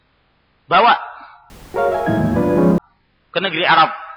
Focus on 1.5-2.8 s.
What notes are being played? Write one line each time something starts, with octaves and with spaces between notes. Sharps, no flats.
F#4 G#4 A#4 C#5 F5
E5 G#5
A2 E3 F#3 G#3 D#4 G#6
D#2
F#3 B3 D4 F4 B4 D5
F3 G#3 C#4 D#4 G#4